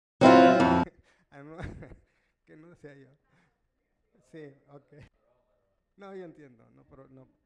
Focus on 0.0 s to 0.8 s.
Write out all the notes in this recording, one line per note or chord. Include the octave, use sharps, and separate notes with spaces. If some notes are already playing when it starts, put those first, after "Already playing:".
F#3 C4 E4 F4
F2